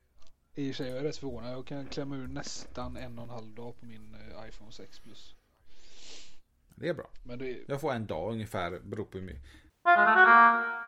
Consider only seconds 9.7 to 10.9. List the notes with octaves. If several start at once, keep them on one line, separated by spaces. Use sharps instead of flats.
F4
G#3
A3
F#4
A#3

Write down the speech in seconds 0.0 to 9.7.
I och för sig jag är rätt förvånad. Jag kan klämma ur nästan en och en halv dag på min eh, iPhone 6 plus. Det är bra. Men, det, Jag får en dag ungefär, beror på hur mycket